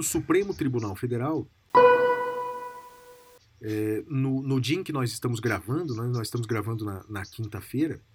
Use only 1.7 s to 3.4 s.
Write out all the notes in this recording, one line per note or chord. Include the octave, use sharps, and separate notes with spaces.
B4 B5